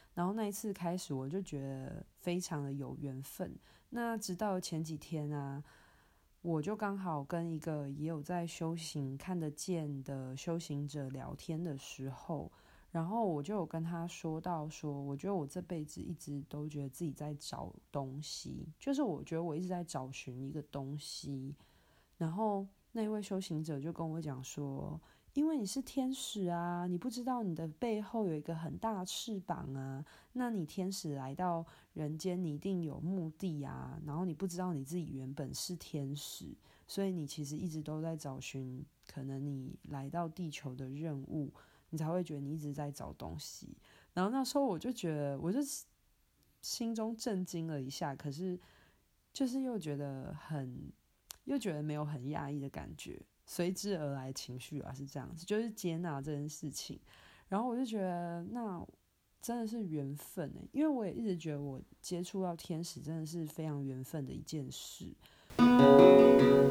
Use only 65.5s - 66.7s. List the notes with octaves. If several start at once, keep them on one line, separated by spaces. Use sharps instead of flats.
B3
C#3
F#3
B3
C#3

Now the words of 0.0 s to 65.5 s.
然后那一次开始我就觉得非常的有缘分。那直到前几天啊，我就刚好跟一个也有在修行看得见的修行者聊天的时候，然后我就有跟他说到说，我觉得我这辈子一直都觉得自己在找东西，就是我觉得我一直在找寻一个东西，然后那位修行者就跟我讲说。因为你是天使啊，你不知道你的背后有一个很大的翅膀啊。那你天使来到人间，你一定有目的啊。然后你不知道你自己原本是天使，所以你其实一直都在找寻可能你来到地球的任务，你才会觉得你一直在找东西。然后那时候我就觉得，我就心中震惊了一下，可是就是又觉得很，又觉得没有很压抑的感觉。随之而来情绪啊，是这样子，就是接纳这件事情。然后我就觉得，那真的是缘分欸，因为我也一直觉得我接触到天使真的是非常缘分的一件事。